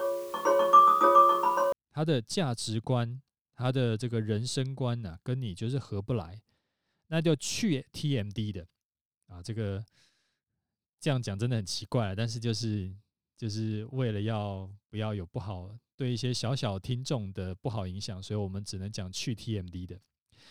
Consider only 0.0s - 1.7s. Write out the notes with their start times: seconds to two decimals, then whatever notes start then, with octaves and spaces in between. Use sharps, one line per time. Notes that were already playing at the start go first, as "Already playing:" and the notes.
Already playing: F4 G#4 C#5 C#6
0.34 C#6
0.45 F4 G#4 C#5 C6
0.59 C#6
0.73 D6
0.87 D#6
1.01 F4 G#4 C#5 D#6
1.15 D6
1.29 C#6
1.43 B5
1.57 C#5 C6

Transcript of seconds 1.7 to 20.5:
他的价值观、他的这个人生观呢，跟你就是合不来，那就去 TMD 的 啊，这个。这样讲真的很奇怪，但是就是 就是为了要不要有不好对一些小小听众的不好影响，所以我们只能讲去 TMD 的。